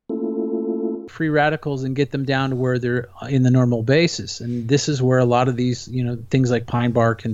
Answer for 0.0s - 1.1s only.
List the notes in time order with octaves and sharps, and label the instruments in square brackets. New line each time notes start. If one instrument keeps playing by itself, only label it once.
[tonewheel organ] A3 A#3 C#4 E4 F4 A4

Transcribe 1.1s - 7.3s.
free radicals and get them down to where they're in the normal basis. And this is where a lot of these, you know, things like pine bark and